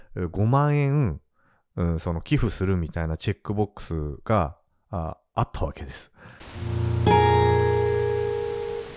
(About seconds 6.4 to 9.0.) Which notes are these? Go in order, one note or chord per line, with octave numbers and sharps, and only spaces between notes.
F2 A#2
G#4 A#4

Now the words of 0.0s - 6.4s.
5万円、うん、その寄付するみたいなチェックボックスがあったわけです。